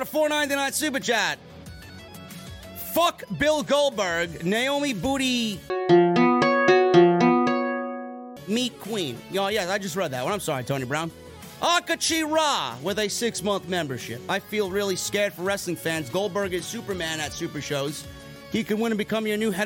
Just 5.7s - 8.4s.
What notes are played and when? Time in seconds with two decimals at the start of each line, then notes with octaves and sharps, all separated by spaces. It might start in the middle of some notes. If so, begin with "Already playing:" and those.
Already playing: F#4 C#5
5.89 F3
6.16 B3
6.42 C#5
6.68 F#4
6.94 F3
7.20 B3
7.47 C#5